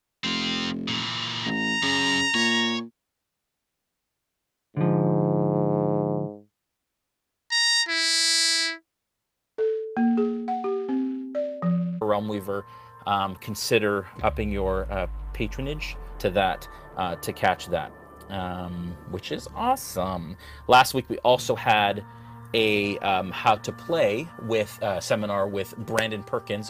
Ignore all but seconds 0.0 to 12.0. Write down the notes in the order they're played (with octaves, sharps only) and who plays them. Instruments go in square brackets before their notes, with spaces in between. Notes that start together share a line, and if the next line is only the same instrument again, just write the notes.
[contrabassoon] F1 [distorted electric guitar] C4 F4
[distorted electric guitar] A#2 E3
[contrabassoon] A1 [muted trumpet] A#5
[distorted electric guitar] F#2 [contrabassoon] C#3
[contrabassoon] A#2 [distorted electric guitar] C#5
[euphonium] G#2 [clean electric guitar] D3 F3
[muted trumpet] A#5
E4
[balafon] A4
A#3
G#4
F#5
G4
C4
D5
F3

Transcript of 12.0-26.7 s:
a Realm Weaver, um, consider upping your uh, patronage to that uh, to catch that, um, which is awesome. Last week we also had a um, how to play with uh, seminar with Brandon Perkins.